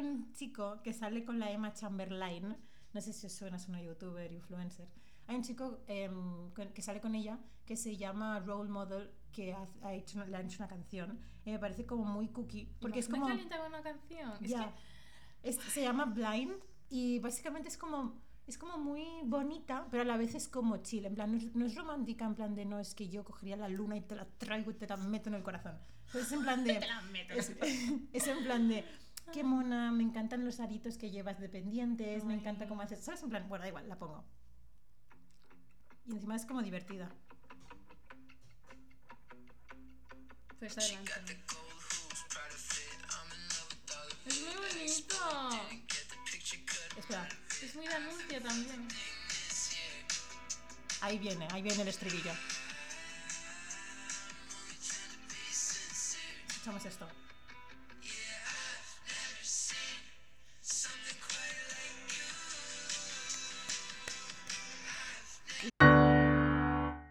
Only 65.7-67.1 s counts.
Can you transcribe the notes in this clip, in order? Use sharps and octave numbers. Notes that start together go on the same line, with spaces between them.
D2 B3 D4 C#6 F#6 A#6